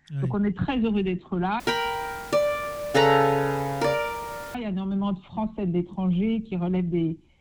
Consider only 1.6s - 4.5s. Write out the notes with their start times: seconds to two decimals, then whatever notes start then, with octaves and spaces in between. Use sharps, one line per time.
1.67 A#4 G5 B5
2.33 D5
2.94 C#3 A4 B4 A#5
3.81 A#4 D5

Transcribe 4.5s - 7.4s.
Il y a énormément de Français, d'étrangers qui relèvent des,